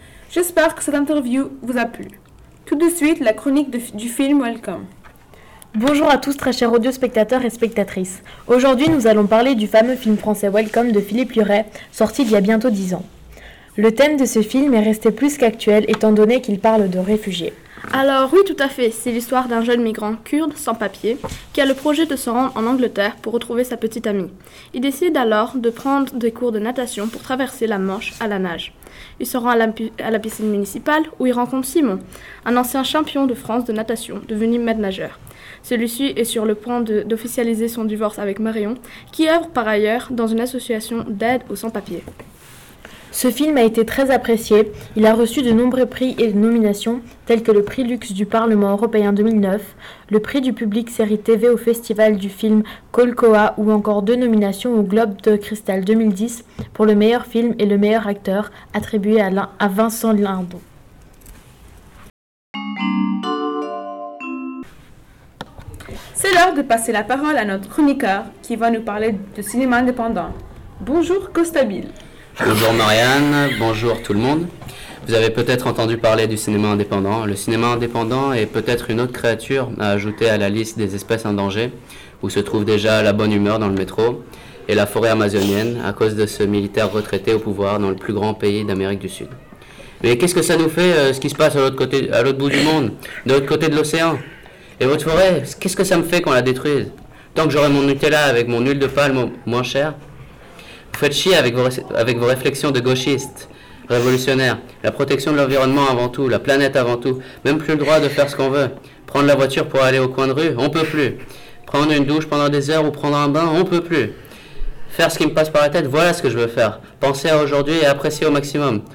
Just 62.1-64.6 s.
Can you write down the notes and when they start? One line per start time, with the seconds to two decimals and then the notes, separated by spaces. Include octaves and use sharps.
62.54 G#3 C#4
62.76 G3 A#3 C4 D4
63.23 D4 F#4 A4 F#5 C6 E6
63.62 D5 F5 C6
64.21 C4 E4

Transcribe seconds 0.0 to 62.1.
J'espère que cette interview vous a plu. Tout de suite, la chronique de- du film Welcome. Bonjour à tous très chers audiospectateurs et spectatrices. Aujourd'hui nous allons parler du fameux film français Welcome de Philippe Luret, sorti il y a bientôt 10 ans. Le thème de ce film est resté plus qu'actuel étant donné qu'il parle de réfugiés. Alors oui, tout à fait. C'est l'histoire d'un jeune migrant kurde sans papier qui a le projet de se rendre en Angleterre pour retrouver sa petite amie. Il décide alors de prendre des cours de natation pour traverser la Manche à la nage. Il se rend à la, piscine municipale où il rencontre Simon, un ancien champion de France de natation, devenu maître nageur. Celui-ci est sur le point d'officialiser son divorce avec Marion, qui œuvre par ailleurs dans une association d'aide aux sans-papiers. Ce film a été très apprécié, il a reçu de nombreux prix et nominations tels que le prix Luxe du Parlement européen 2009, le prix du public série TV au festival du film Colcoa ou encore deux nominations au Globe de Cristal 2010 pour le meilleur film et le meilleur acteur attribués à, Lin- à Vincent Lindon.